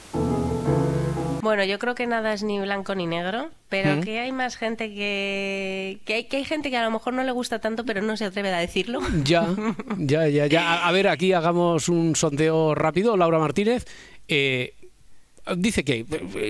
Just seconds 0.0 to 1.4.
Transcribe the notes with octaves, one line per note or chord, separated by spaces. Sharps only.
E1 D#2 C#3 E3 A4
G#4
A4
C#2 C#3 E3 A4
C#3 E3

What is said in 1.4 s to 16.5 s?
Bueno, yo creo que nada es ni blanco ni negro, pero Mm. que hay más gente que, que hay, que hay gente que a lo mejor no le gusta tanto, pero no se atreve a decirlo. Ya, ya, ya, ya. A, a ver, aquí hagamos un sondeo rápido. Laura Martínez. eh, Dice que,